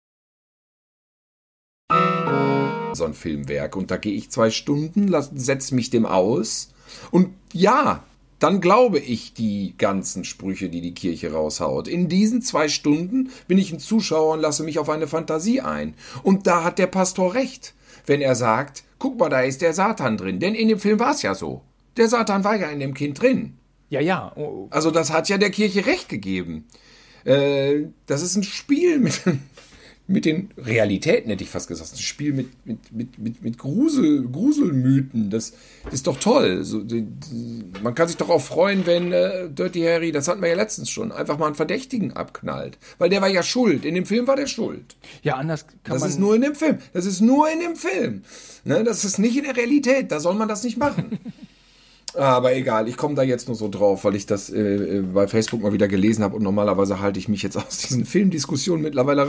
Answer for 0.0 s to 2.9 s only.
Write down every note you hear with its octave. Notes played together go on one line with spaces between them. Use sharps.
E3 F#3 D#6 E6
C#3 G#3 A#3 A#4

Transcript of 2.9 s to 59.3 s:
so ein Filmwerk. Und da gehe ich zwei Stunden, setze mich dem aus und ja, dann glaube ich die ganzen Sprüche, die die Kirche raushaut. In diesen zwei Stunden bin ich ein Zuschauer und lasse mich auf eine Fantasie ein. Und da hat der Pastor recht, wenn er sagt, guck mal, da ist der Satan drin. Denn in dem Film war es ja so. Der Satan war ja in dem Kind drin. Ja, ja. Oh, oh. Also das hat ja der Kirche recht gegeben. Äh, das ist ein Spiel mit, mit den Realitäten, hätte ich fast gesagt. Ein Spiel mit, mit, mit, mit, mit Grusel, Gruselmythen. Das, das ist doch toll. So, die, die, man kann sich doch auch freuen, wenn äh, Dirty Harry, das hatten wir ja letztens schon, einfach mal einen Verdächtigen abknallt. Weil der war ja schuld. In dem Film war der schuld. Ja, anders kann das man. Das ist nur in dem Film. Das ist nur in dem Film. Ne? Das ist nicht in der Realität. Da soll man das nicht machen. Aber egal, ich komme da jetzt nur so drauf, weil ich das äh, äh bei Facebook mal wieder gelesen habe und normalerweise halte ich mich jetzt aus diesen Filmdiskussionen mittlerweile